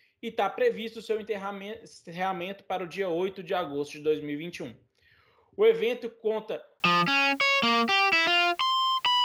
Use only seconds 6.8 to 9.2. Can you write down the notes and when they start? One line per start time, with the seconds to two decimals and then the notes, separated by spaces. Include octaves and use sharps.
6.85 F3
7.08 C#4
7.41 C#5
7.63 A#3
7.89 G4
8.13 E4
8.27 F4
8.61 C6
9.06 B5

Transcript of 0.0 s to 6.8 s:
e está previsto seu enterramento para o dia 8 de agosto de 2021. O evento conta